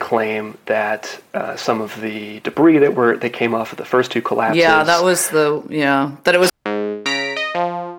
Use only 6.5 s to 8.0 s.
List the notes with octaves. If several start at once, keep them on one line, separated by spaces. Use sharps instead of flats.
G#2
C#3 A#5 B6 D7
D#5
F3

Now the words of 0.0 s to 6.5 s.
claim that uh, some of the debris that were that came off of the first two collapses. Yeah, that was the yeah that it was